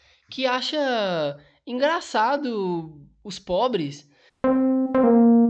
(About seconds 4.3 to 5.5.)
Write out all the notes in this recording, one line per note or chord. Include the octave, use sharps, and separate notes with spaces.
C4
C4
A#3